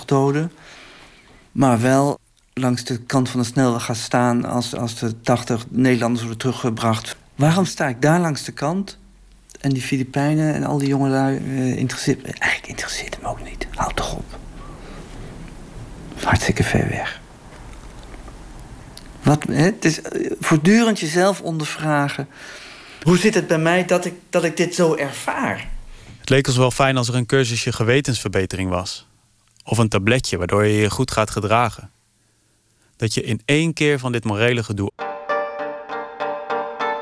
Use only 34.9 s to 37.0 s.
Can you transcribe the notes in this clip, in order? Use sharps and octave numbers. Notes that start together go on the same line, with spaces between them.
D3 G3 A#3
D3 G3 A#3 D5
D3 G3 A#3
D3 G3 A#3
D3 G3 A#3
D3 G3 A#3
D3 G3 A#3 A4